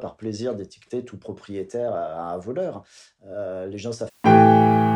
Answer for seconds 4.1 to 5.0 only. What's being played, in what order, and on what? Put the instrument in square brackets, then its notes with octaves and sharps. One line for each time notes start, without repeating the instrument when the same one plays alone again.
[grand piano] A2 E3 G4 G5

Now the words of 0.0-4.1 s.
par plaisir d'étiqueter tout propriétaire à, un voleur. Euh, les gens savent